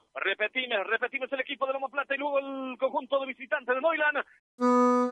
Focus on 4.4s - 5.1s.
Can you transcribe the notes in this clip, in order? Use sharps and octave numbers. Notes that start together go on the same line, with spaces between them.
B3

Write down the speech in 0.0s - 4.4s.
Repetimos, repetimos el equipo de Loma Plata y luego el conjunto de visitantes de Neuland.